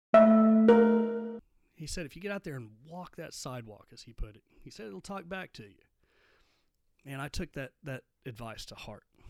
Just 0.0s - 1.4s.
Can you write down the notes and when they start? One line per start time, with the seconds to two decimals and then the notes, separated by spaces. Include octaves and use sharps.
0.14 A3 E5
0.69 A#4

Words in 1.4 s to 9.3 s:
He said, if you get out there and walk that sidewalk, as he put it, he said it'll talk back to you. And I took that, that advice to heart.